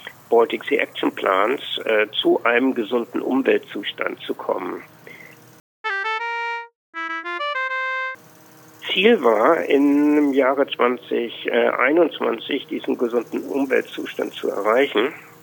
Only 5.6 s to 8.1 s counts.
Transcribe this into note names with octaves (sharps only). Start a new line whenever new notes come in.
A4
G4
A4
A#4
E4
E4
F4
D5
C5
C5